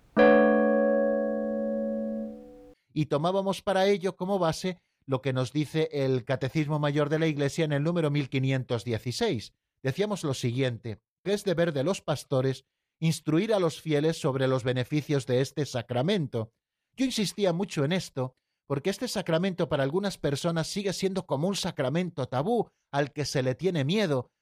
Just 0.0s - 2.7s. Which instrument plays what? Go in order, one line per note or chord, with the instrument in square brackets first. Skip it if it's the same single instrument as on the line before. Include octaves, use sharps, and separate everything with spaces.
[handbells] A3 C#5 [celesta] D4 B4 F#5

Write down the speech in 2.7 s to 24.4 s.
y tomábamos para ello como base lo que nos dice el Catecismo Mayor de la Iglesia en el número 1516. Decíamos lo siguiente, que es deber de los pastores instruir a los fieles sobre los beneficios de este sacramento. Yo insistía mucho en esto, porque este sacramento para algunas personas sigue siendo como un sacramento tabú al que se le tiene miedo.